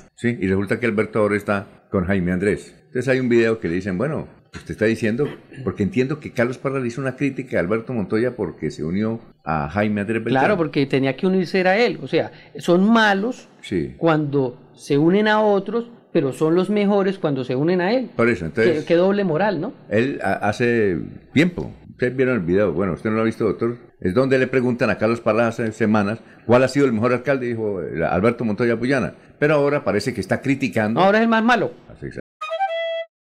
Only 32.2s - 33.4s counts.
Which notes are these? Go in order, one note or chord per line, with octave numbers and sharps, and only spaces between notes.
D#6
E5
G5
E5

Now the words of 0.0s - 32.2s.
¿sí? Y resulta que Alberto ahora está con Jaime Andrés. Entonces hay un video que le dicen, bueno, usted está diciendo, porque entiendo que Carlos Parra le hizo una crítica a Alberto Montoya porque se unió a Jaime Andrés Beltrán. Claro, porque tenía que unirse a él. O sea, son malos Sí. cuando se unen a otros, pero son los mejores cuando se unen a él. Por eso, entonces. Qué, qué doble moral, ¿no? Él hace tiempo, ustedes vieron el video, bueno, usted no lo ha visto, doctor, es donde le preguntan a Carlos Parra hace semanas cuál ha sido el mejor alcalde, dijo eh, Alberto Montoya Puyana, pero ahora parece que está criticando. Ahora es el más malo exacto.